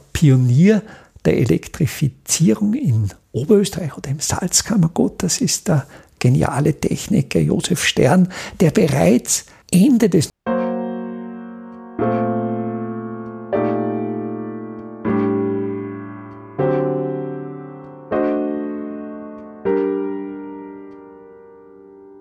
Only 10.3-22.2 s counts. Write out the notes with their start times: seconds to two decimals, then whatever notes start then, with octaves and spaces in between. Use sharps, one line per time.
10.46 F#3 A#3 F#4 C5
11.99 A#2 A3 C4
13.53 A#2 A3 D#4 G4 D5
15.05 A2 G3 D4 G4
16.58 D3 F#3 C4 G4
18.11 A3 D4 F#4 C5 D#5
19.65 G3 D4 G4 A#4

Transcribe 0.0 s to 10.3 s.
Pionier der Elektrifizierung in Oberösterreich oder im Salzkammergut. Das ist der geniale Techniker Josef Stern, der bereits Ende des